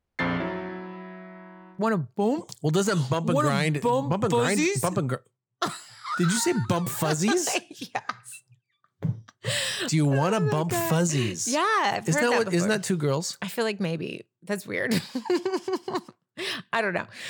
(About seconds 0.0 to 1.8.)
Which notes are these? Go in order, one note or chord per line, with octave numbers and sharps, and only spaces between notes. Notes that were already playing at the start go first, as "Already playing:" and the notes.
A#1 F2 C4 A6 C7
F#3 E4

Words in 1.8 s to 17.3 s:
Want to bump? Well, doesn't bump and Wanna grind? bump and fuzzies? grind. Bump and grind. Did you say bump fuzzies? yes. Do you want to Oh bump God. fuzzies? Yeah. I've Isn't that that what? Isn't that two girls? I feel like maybe that's weird. I don't know.